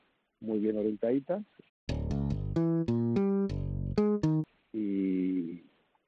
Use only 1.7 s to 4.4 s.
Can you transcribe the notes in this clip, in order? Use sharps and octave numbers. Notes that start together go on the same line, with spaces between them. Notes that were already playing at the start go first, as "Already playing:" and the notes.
D1
C#2
G1
E3
A#2
G3
F#1
G#3
D#3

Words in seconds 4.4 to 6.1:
y,